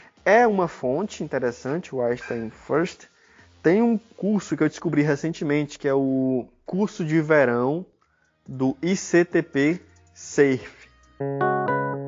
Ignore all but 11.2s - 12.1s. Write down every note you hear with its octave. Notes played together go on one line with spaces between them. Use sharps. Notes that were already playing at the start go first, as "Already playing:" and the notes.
Already playing: C#3
G#3 F#4
C#3 B4